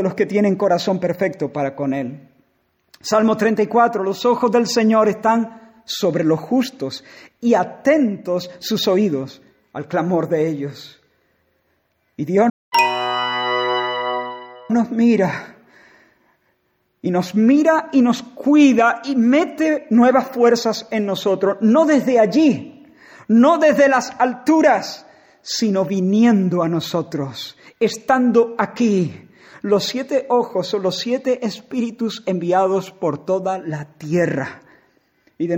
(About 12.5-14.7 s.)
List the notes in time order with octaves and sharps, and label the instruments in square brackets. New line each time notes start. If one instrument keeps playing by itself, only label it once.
[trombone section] B2 [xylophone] A#5 D#7 [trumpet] B5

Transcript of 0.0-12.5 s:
los que tienen corazón perfecto para con Él. Salmo 34, los ojos del Señor están sobre los justos y atentos sus oídos al clamor de ellos. Y Dios